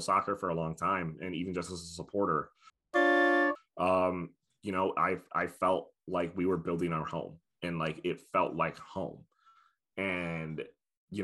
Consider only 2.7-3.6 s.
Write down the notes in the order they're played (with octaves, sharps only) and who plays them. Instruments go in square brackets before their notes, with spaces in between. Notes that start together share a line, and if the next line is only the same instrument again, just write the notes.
[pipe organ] D4 C#5 D5 [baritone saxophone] F4 [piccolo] A6